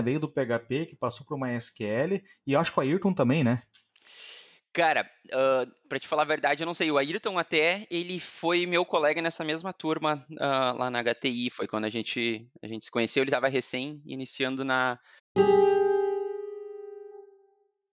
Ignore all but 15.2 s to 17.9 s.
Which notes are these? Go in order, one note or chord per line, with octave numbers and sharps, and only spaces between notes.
G4 G#4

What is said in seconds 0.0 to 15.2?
Veio do PHP, que passou para o MySQL, e acho que o Ayrton também, né? Cara, uh, pra te falar a verdade, eu não sei. O Ayrton até, ele foi meu colega nessa mesma turma uh, lá na HTI. Foi quando a gente, a gente se conheceu. Ele estava recém iniciando na,